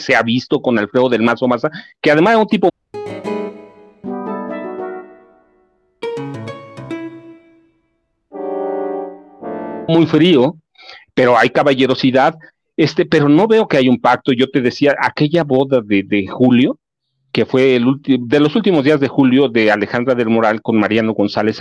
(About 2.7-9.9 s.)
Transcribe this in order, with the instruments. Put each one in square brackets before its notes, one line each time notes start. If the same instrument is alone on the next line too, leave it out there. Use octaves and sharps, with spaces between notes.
[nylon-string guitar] G#4
F#3 G3 D#4
G3 A3 D#4 G#4 B4
[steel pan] G3 B3 G4
G3 G#3 E4 A4 A5
D#4 D5 E5
F#4
F#4 A#4 E5
[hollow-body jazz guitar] A#4
C#3
A2
C#5
C2
E4
[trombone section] F#3 G#3 D4 D#4 G4
B1 A2 F3 A3 A#3 D4